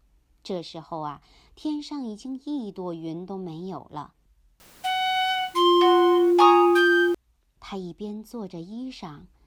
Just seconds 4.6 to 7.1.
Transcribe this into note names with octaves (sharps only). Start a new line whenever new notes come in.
F#5
F4 C6
F#4
G#5 A#5 C#6 D#6
G6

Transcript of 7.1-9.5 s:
他一边做着衣裳，